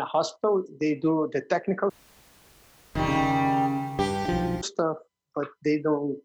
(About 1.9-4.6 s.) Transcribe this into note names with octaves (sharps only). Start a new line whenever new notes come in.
F1 D#3 G3
C#3
G2 G4
B1 F3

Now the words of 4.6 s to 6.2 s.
stuff but they don't